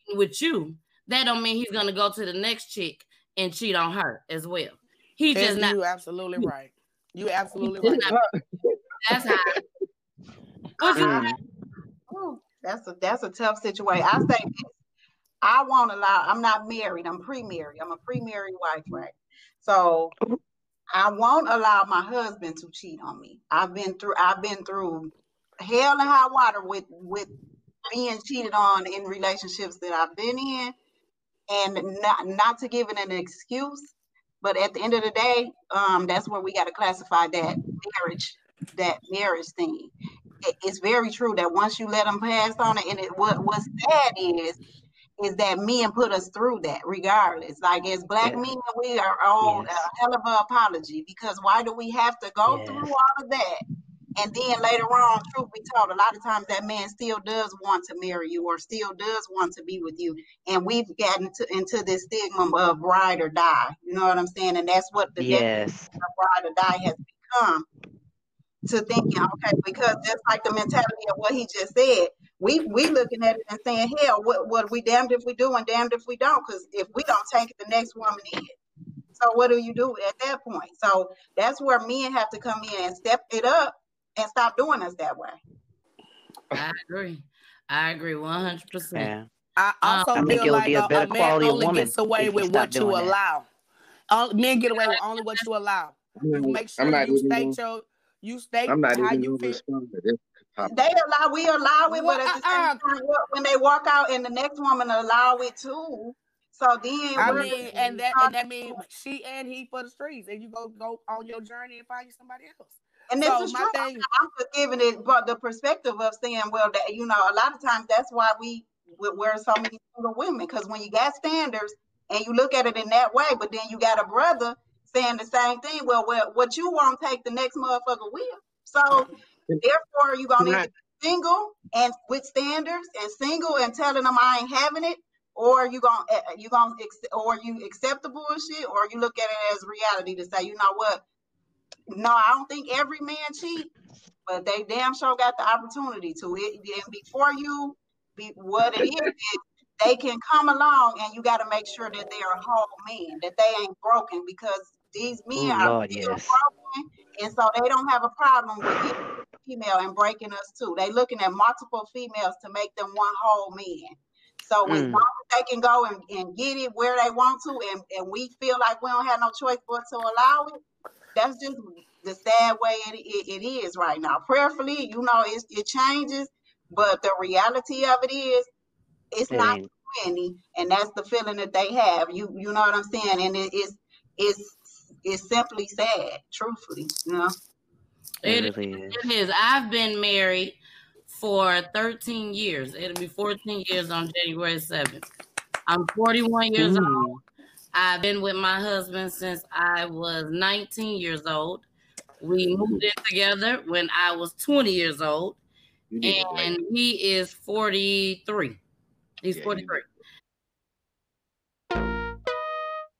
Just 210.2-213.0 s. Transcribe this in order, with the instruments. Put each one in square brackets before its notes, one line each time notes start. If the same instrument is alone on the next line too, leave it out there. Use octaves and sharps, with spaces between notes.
[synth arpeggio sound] A1 F4 [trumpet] A#4
[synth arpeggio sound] B4 [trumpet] D#5